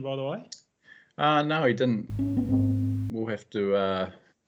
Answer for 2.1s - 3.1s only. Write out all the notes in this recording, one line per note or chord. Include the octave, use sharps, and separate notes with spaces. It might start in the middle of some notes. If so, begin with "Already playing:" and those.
Already playing: G#1
C#4
B3
G#2 C4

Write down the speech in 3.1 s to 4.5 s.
We'll have to uh,